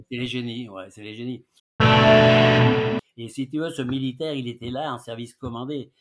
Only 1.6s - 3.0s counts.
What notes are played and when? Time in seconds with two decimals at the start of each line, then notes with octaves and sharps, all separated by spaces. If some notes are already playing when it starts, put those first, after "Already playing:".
1.80 B2 A3 D4